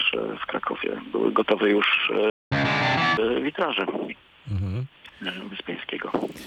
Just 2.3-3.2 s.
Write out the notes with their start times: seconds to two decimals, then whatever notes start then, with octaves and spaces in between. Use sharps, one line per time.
2.52 C#2
2.65 D3 G#3
2.81 C3 D4
2.97 E3 B3